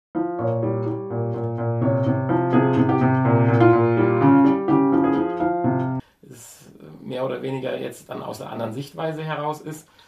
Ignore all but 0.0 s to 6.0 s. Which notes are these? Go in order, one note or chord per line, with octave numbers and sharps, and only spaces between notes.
F3
A#2 C#5
G3
G3
A#2
A#2
A#2
C3 C#5
C3
F3
C3 G#4
C3
G4
C3
A#2
A#2
F4
A#2
G3
C#3
G3
C#3 G4
F3
G#4
F3
F3 F5
C3